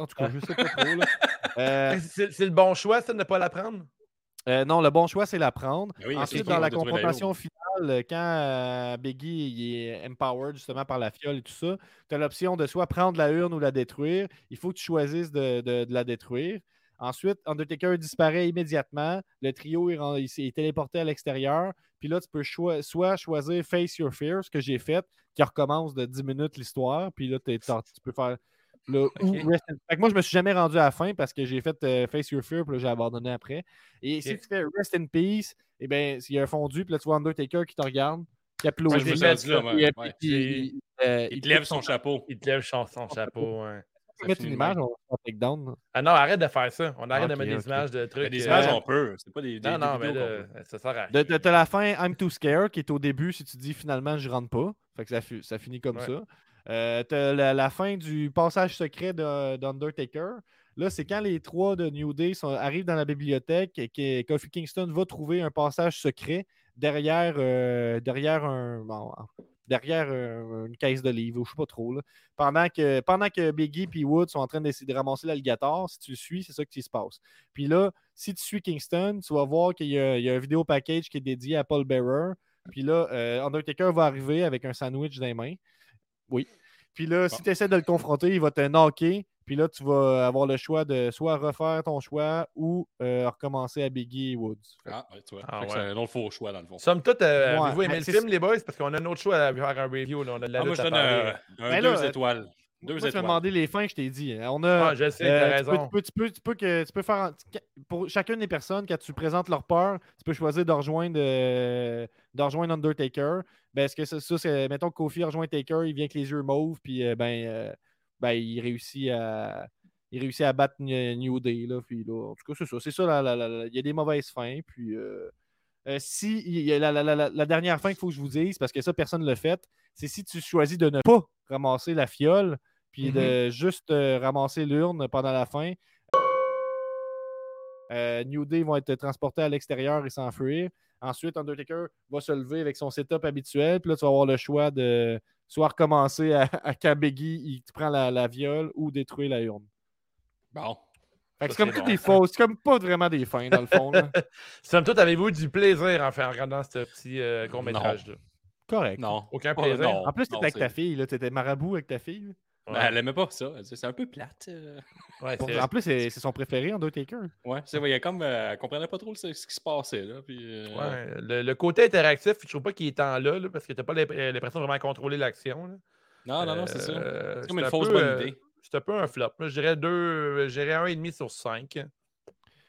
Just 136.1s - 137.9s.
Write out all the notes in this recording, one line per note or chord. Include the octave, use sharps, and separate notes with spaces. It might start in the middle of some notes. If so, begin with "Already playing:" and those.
C5 C#6